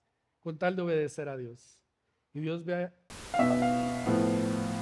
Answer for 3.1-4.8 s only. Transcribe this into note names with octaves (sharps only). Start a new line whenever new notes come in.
F5
B2 B3 E5
E5
F5
A2 F3 B3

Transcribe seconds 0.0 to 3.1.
con tal de obedecer a Dios. Y Dios ve